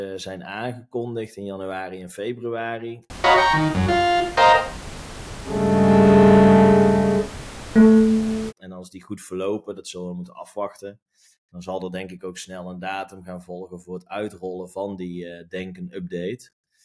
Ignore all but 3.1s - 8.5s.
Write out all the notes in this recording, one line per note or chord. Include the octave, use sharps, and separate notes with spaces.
F#4 C#5 D#5 F5 A#5 B5
G5 A#5 C#6
D#3
F#2
F4
A#4 C5 D#5 F5 G5 A#5
G2 C#3 G#3 A3
A3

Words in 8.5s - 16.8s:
En als die goed verlopen, dat zullen we moeten afwachten. Dan zal er denk ik ook snel een datum gaan volgen voor het uitrollen van die uh, Denken-update.